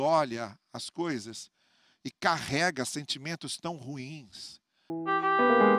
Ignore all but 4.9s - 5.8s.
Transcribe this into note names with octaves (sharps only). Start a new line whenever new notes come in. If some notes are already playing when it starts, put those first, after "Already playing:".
Already playing: E3
G4
G4
B3
A#3
G#3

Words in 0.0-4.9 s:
olha as coisas e carrega sentimentos tão ruins.